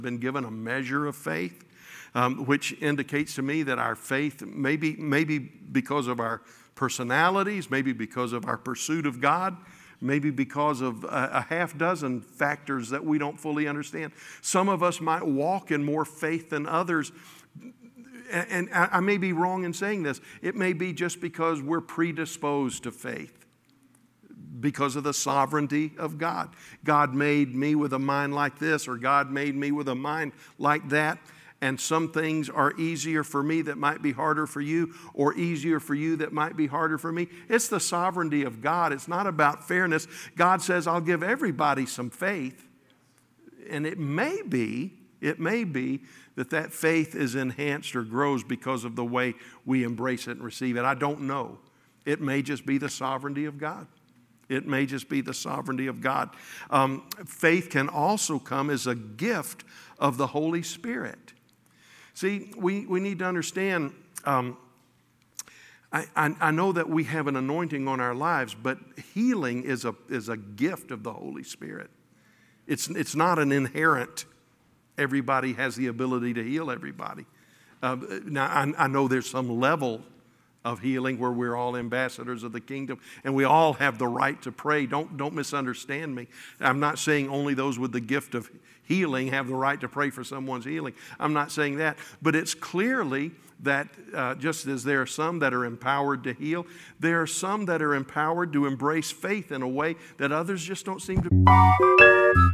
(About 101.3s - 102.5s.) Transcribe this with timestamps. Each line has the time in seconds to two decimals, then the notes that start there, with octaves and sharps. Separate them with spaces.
101.31 F#2
101.47 F#5 A#5 B5 D6
101.80 F#4 C5 D6
101.98 A#4 D5 G#6 E7
102.36 F2 D#6 E6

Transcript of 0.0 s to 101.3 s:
been given a measure of faith, um, which indicates to me that our faith, maybe, maybe because of our personalities, maybe because of our pursuit of God, maybe because of a, a, half dozen factors that we don't fully understand. Some of us might walk in more faith than others and I may be wrong in saying this, it may be just because we're predisposed to faith because of the sovereignty of God. God made me with a mind like this, or God made me with a mind like that. And some things are easier for me that might be harder for you, or easier for you that might be harder for me. It's the sovereignty of God. It's not about fairness. God says, I'll give everybody some faith. And it may be it may be that that faith is enhanced or grows because of the way we embrace it and receive it. I don't know. It may just be the sovereignty of God. It may just be the sovereignty of God. Um, faith can also come as a gift of the Holy Spirit. See, we, we need to understand. Um, I, I, I know that we have an anointing on our lives, but healing is a, is a gift of the Holy Spirit. It's, it's not an inherent everybody has the ability to heal everybody. Uh, now, I, I know there's some level of healing where we're all ambassadors of the kingdom and we all have the right to pray. Don't, don't misunderstand me. I'm not saying only those with the gift of healing have the right to pray for someone's healing. I'm not saying that. But it's clearly that uh, just as there are some that are empowered to heal, there are some that are empowered to embrace faith in a way that others just don't seem to